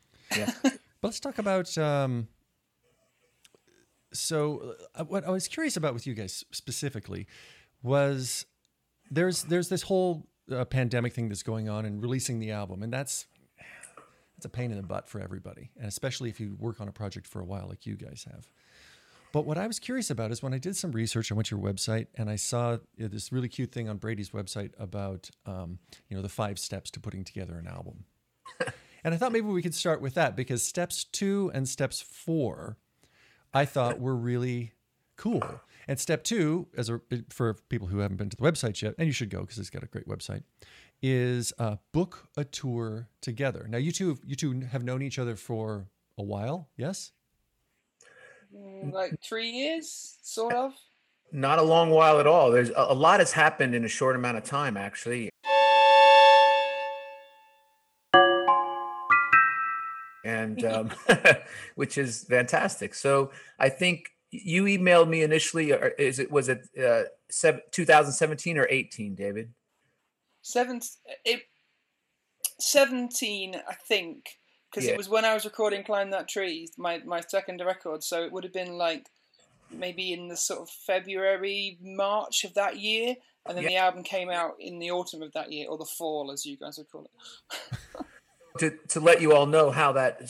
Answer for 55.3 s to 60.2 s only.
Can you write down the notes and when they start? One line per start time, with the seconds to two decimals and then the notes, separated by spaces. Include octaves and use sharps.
55.47 C#5 A5
58.14 F4 C#5 F#5 D6 G#6 F#7
58.48 G#5 C6
59.10 D6 F6 B6 D#7
59.33 E6 G6 A#6 B6 D#7 E7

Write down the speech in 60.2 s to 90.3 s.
and um, which is fantastic. So I think you emailed me initially. Or is it was it uh, 2017 or 18, David? Seven, it, 17, I think, because Yeah. it was when I was recording Climb That Tree, my, my second record. So it would have been like maybe in the sort of February, March of that year. And then Yeah. the album came out in the autumn of that year, or the fall, as you guys would call it. to to let you all know how that